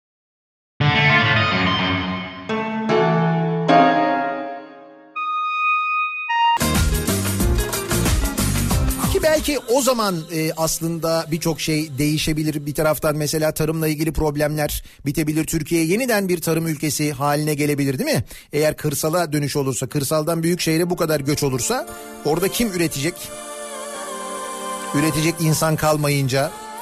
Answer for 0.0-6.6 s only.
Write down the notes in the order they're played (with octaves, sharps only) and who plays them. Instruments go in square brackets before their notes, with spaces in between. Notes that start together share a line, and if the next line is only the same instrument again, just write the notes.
[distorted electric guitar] D3
A3
F4
A2
D#5
F#2
C6
F#2
[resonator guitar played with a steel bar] A3
E3 F#4 A4
C4 D#4 G#4 C#5 F5
[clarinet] D#6
A#5